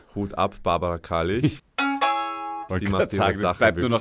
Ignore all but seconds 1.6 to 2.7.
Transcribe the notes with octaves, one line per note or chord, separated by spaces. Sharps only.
C#4
E4 G#4 C#5